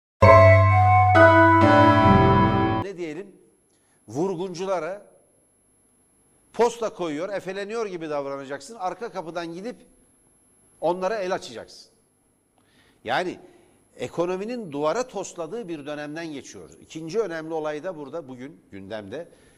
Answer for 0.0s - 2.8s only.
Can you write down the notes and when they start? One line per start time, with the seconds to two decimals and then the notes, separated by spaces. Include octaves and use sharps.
0.22 G2 C5 E5 C#7
0.71 F#5
1.15 E4 E5 D#6 F#6
1.61 A2 D4
2.00 F1 G3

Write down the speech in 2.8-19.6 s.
ne diyelim vurgunculara posta koyuyor, efeleniyor gibi davranacaksın. Arka kapıdan gidip onlara el açacaksın. Yani ekonominin duvara tosladığı bir dönemden geçiyoruz. İkinci önemli olay da burada bugün gündemde